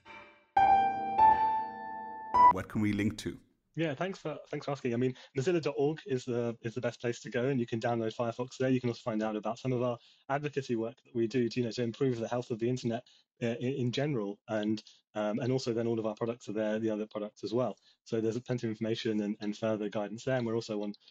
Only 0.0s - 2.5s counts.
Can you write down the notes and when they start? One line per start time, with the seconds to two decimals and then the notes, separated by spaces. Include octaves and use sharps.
0.57 G5
1.18 A5
2.34 B5